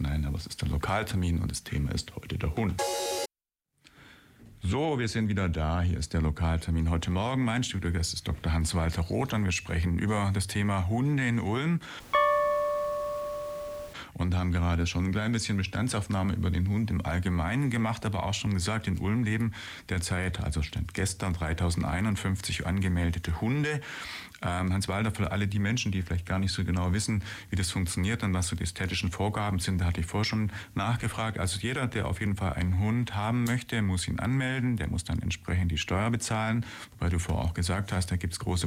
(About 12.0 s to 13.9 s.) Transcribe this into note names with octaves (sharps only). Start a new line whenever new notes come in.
D5 C#6